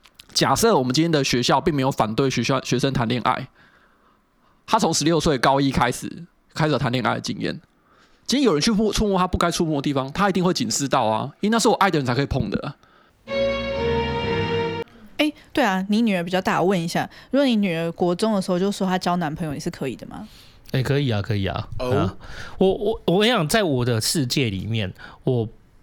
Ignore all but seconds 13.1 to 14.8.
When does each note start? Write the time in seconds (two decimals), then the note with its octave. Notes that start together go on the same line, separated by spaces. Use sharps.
13.28 B1 A#2 G3 A#3 C#5
13.73 D#2 C#3 G#3 B3 A#4
14.18 G#1 G2 E3 G3 B3